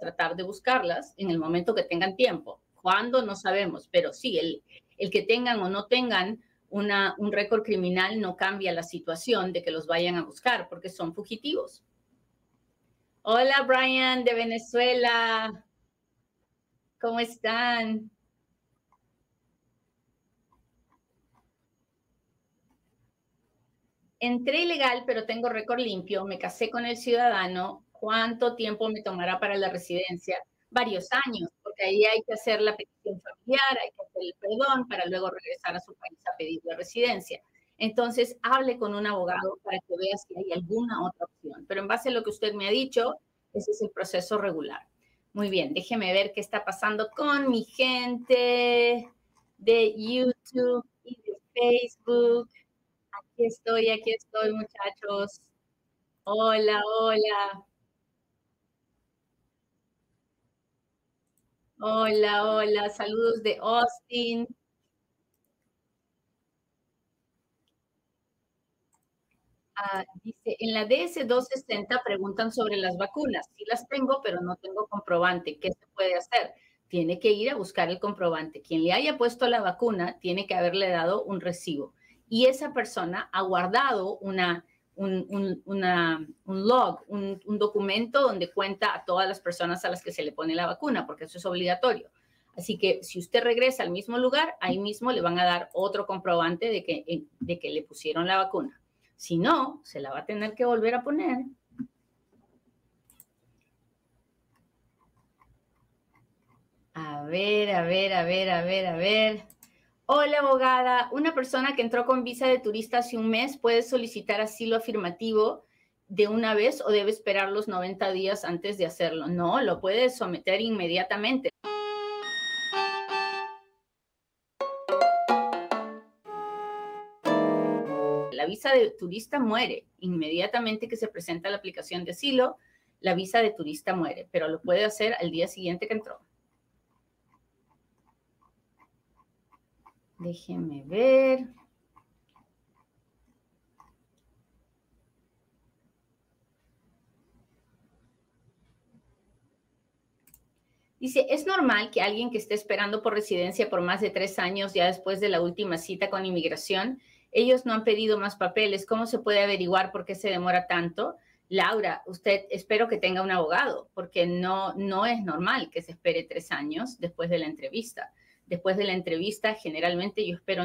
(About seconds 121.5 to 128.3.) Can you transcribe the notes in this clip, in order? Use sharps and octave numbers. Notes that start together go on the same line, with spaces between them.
G#4
A#6
G4 A5
G4 A5
C#5
G3 C#5
F5
A#3 B4 G#5
F3
A3 D4
G#4
E3 G#3 A#3 D#4 E4 D5
D3 C#5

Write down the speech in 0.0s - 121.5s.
tratar de buscarlas en el momento que tengan tiempo. ¿Cuándo? No sabemos, pero sí, el, el que tengan o no tengan una, un récord criminal no cambia la situación de que los vayan a buscar porque son fugitivos. Hola, Brian de Venezuela. ¿Cómo están? Entré ilegal, pero tengo récord limpio. Me casé con el ciudadano. ¿Cuánto tiempo me tomará para la residencia? Varios años, porque ahí hay que hacer la petición familiar, hay que hacer el perdón para luego regresar a su país a pedir la residencia. Entonces, hable con un abogado para que vea si hay alguna otra opción. Pero en base a lo que usted me ha dicho, ese es el proceso regular. Muy bien, déjeme ver qué está pasando con mi gente de YouTube y de Facebook. Aquí estoy, aquí estoy, muchachos. Hola, hola. Hola, hola, saludos de Austin. Ah, dice, en la DS-260 preguntan sobre las vacunas. Sí las tengo, pero no tengo comprobante. ¿Qué se puede hacer? Tiene que ir a buscar el comprobante. Quien le haya puesto la vacuna tiene que haberle dado un recibo. Y esa persona ha guardado un, log, un, documento donde cuenta a todas las personas a las que se le pone la vacuna, porque eso es obligatorio. Así que si usted regresa al mismo lugar, ahí mismo le van a dar otro comprobante de que, de que le pusieron la vacuna. Si no, se la va a tener que volver a poner. A ver, a ver, a ver, a ver, a ver. Hola, abogada. Una persona que entró con visa de turista hace un mes puede solicitar asilo afirmativo de una vez o debe esperar los 90 días antes de hacerlo. No, lo puede someter inmediatamente.